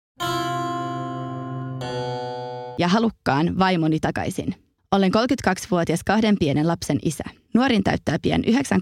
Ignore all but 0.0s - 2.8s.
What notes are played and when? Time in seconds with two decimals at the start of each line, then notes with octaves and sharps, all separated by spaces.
0.20 C3 E4 F4
1.81 B2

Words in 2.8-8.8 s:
ja halukkaan vaimoni takaisin. Olen 32-vuotias kahden pienen lapsen isä. Nuorin täyttää pian yhdeksän